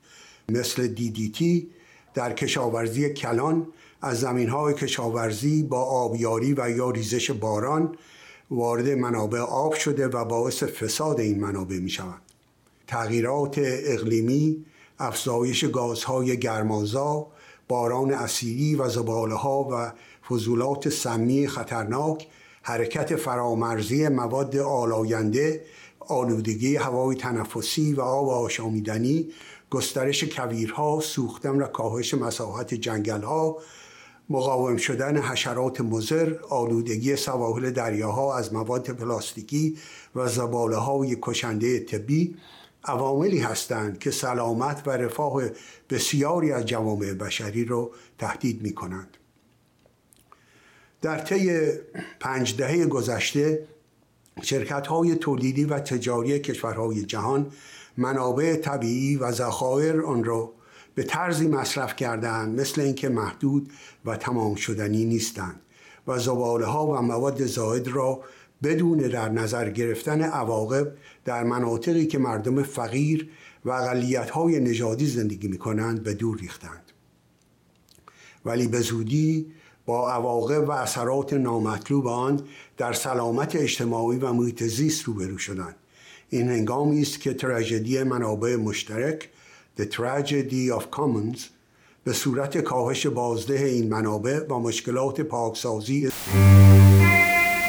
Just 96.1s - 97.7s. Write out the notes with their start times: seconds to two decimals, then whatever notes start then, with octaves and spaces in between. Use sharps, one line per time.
96.27 G2
97.02 F4